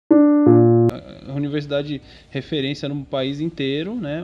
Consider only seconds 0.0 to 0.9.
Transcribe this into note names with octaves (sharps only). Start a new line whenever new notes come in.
D4
A#2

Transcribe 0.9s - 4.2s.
A universidade referência no país inteiro, né?